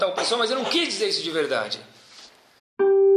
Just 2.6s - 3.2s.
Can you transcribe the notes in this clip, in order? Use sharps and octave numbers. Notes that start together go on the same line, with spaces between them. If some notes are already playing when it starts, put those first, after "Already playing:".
G4